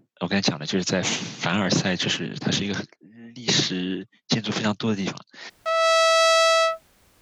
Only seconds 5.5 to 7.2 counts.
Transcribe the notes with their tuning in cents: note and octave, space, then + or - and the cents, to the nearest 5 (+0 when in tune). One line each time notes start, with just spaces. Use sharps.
E5 -15